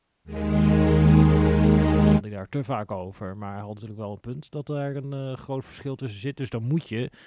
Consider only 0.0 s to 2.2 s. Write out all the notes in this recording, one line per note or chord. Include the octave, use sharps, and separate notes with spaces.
D#2 D#3 G#3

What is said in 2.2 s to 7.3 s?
hij daar te vaak over. Maar hij had natuurlijk wel een punt dat er een eh, groot verschil tussen zit. Dus dan moet je